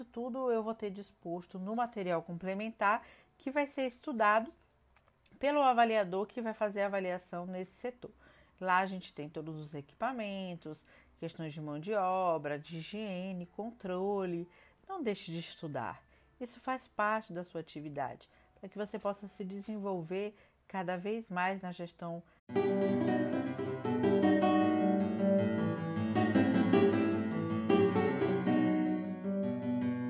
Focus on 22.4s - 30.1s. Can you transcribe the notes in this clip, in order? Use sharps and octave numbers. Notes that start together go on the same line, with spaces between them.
B2
E4 G4
G3
E4 G4
B2
E4
C3 D#4 F#4
C3
C4 E4
C3
E4 G4
C3
B2 F#4 A4
G3 E4 G4
G3 D#4 F#4
G3 D#4 F#4
A2
G3
A2
G3
A2
E3
E3
A2
A2 D#4 F#4
A2 C4 E4
F#3 C4 E4
A2 E4 G4
A2 C4 E4
A2
E3
A2
F#3 E4 G4
C3
F#4 A4
C3
E4 G4
F#3
B2 D#4 F#4
F#3
F#3
F#3
G3
B2
B2
B2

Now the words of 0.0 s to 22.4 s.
tudo eu vou ter disposto no material complementar que vai ser estudado pelo avaliador que vai fazer a avaliação nesse setor. Lá a gente tem todos os equipamentos, questões de mão de obra, de higiene, controle. Não deixe de estudar. Isso faz parte da sua atividade, para que você possa se desenvolver cada vez mais na gestão